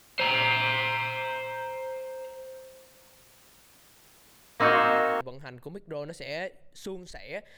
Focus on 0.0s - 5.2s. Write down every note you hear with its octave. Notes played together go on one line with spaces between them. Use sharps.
C5 A#5
A#3 C4 D#4 F#4 C5 C#5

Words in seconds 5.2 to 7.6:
vận hành của micro nó sẽ suôn sẻ